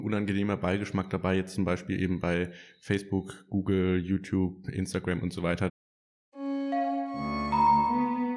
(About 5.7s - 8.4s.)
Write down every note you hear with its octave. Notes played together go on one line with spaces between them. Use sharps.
C#4
F5
D2 C#6
A#5 B5
B3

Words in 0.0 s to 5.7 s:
unangenehmer Beigeschmack dabei, jetzt zum Beispiel eben bei Facebook, Google, YouTube, Instagram und so weiter.